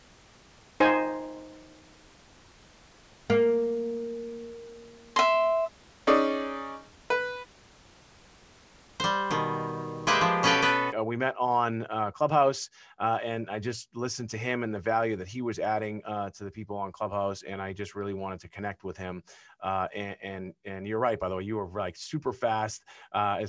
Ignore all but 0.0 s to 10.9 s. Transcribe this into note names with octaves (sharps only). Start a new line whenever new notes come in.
D#4 C5 G#5
A#3
E5 C6
C#4 D#4 G#4 D5
B4
G3 C5
B2 D#3
G#3 A#3 G4 B4 C5 E5
F3
B2 C#4 A4 B4 F5 G5
B3 F#4 A4 B4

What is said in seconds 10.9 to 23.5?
Uh, we met on uh, Clubhouse, uh, and I just listened to him and the value that he was adding uh, to the people on Clubhouse, and I just really wanted to connect with him. Uh, and, and, and you're right, by the way, you were like super fast as